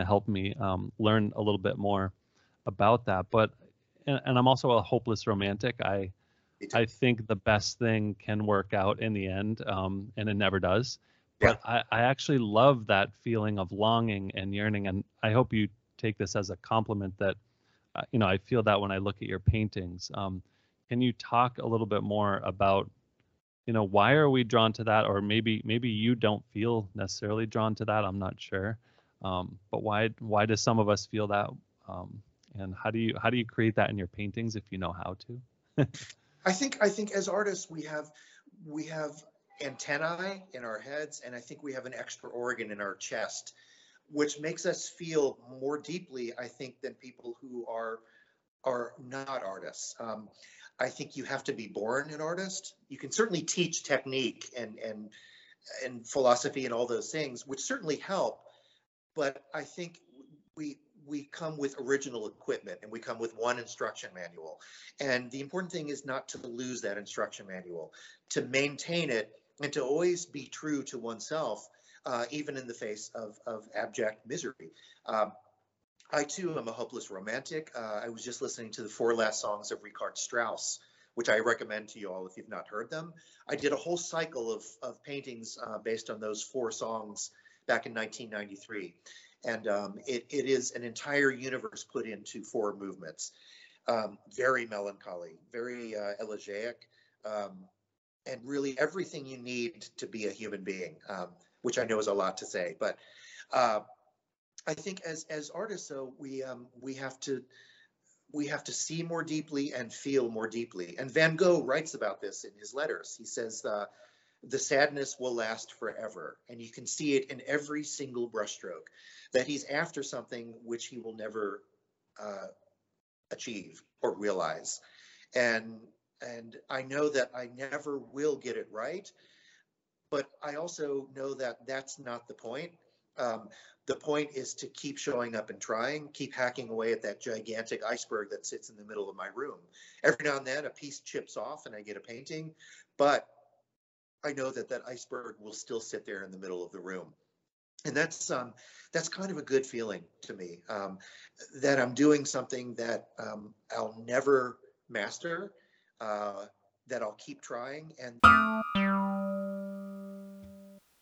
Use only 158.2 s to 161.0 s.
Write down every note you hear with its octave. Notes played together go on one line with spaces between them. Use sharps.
A3 D6 D#6 F6
G3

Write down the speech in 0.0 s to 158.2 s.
of help me um, learn a little bit more about that. But and, and I'm also a hopeless romantic. I I think the best thing can work out in the end, um, and it never does. But yeah. I, I actually love that feeling of longing and yearning, and I hope you take this as a compliment that, uh, you know, I feel that when I look at your paintings. Um, can you talk a little bit more about, you know, why are we drawn to that, or maybe maybe you don't feel necessarily drawn to that? I'm not sure, um, but why why do some of us feel that? Um, and how do you how do you create that in your paintings if you know how to? I think I think as artists we have we have antennae in our heads, and I think we have an extra organ in our chest, which makes us feel more deeply, I think, than people who are are not artists. Um, I think you have to be born an artist. You can certainly teach technique and and and philosophy and all those things, which certainly help. But I think we we come with original equipment and we come with one instruction manual. And the important thing is not to lose that instruction manual, to maintain it and to always be true to oneself, uh, even in the face of, of abject misery. Um, I too am a hopeless romantic. Uh, I was just listening to the four last songs of Richard Strauss, which I recommend to you all if you've not heard them. I did a whole cycle of, of paintings uh, based on those four songs back in 1993 and um, it, it is an entire universe put into four movements. Um, very melancholy, very uh, elegiac, um, and really everything you need to be a human being, um, which I know is a lot to say. But uh, I think as as artists, though, we um, we have to we have to see more deeply and feel more deeply. And Van Gogh writes about this in his letters. He says. Uh, the sadness will last forever. And you can see it in every single brushstroke that he's after something which he will never uh, achieve or realize. And and I know that I never will get it right, but I also know that that's not the point. Um, the point is to keep showing up and trying, keep hacking away at that gigantic iceberg that sits in the middle of my room. Every now and then a piece chips off and I get a painting, but I know that that iceberg will still sit there in the middle of the room. And that's um, that's kind of a good feeling to me um, that I'm doing something that um, I'll never master, uh, that I'll keep trying, and